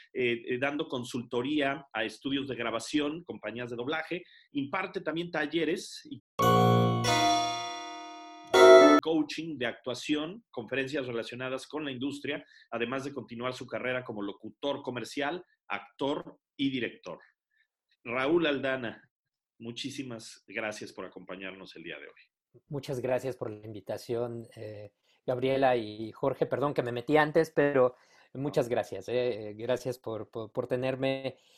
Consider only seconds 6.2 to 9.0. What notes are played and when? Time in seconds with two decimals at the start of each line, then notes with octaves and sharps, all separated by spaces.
6.39 A#1 F#5 C#6
7.04 D#4 F4 B4
8.54 C4 D#4 F#4 A#4 E5 F6
8.81 D4 A4